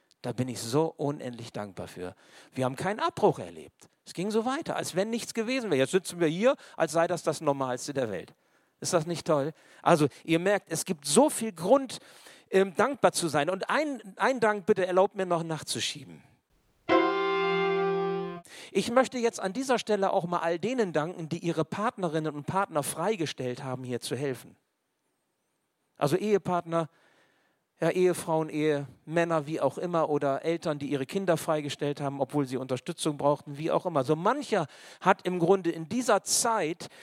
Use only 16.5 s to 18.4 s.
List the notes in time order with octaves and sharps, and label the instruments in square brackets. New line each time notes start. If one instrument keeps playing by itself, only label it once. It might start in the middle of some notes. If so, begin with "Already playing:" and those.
[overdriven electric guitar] F3 C6 [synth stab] E4 F#4 C5 [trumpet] G4 [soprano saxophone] F5